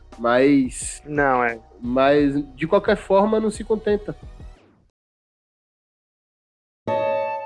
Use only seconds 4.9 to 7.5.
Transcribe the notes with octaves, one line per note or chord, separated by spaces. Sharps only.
C#5 D#5 A5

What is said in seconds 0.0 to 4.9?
Mas. Não, é. Mas, de qualquer forma, não se contenta.